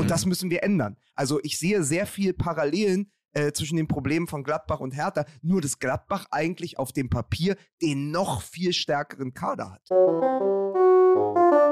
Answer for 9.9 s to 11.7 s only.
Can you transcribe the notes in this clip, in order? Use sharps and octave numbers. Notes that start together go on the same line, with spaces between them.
F#3
E3
C4
G3
F#4
G#2
F4
D4